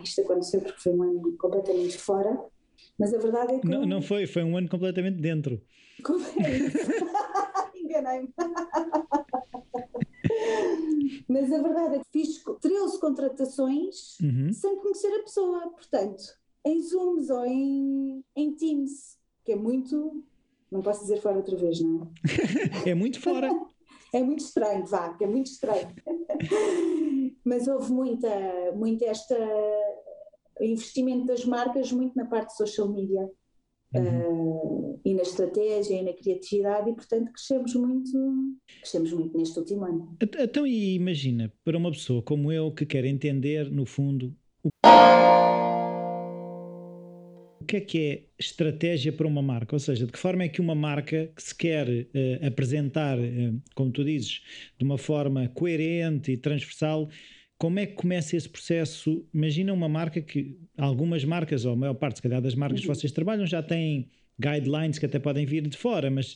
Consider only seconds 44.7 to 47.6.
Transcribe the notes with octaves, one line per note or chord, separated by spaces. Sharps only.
F3 G#3 A#3 D4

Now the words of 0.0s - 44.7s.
isto aconteceu, porque foi um ano completamente fora, mas a verdade é que. Não, não foi, foi um ano completamente dentro. Como é isso? Enganei-me. Mas a verdade é que fiz 13 contratações uhum. sem conhecer a pessoa, portanto, em Zooms ou em, em Teams, que é muito. Não posso dizer fora outra vez, não é? é muito fora. é muito estranho, vá, que é muito estranho. Mas houve muita, muita esta investimento das marcas muito na parte de social media uhum. uh, e na estratégia e na criatividade e portanto crescemos muito, crescemos muito neste último ano. Então imagina, para uma pessoa como eu que quer entender no fundo o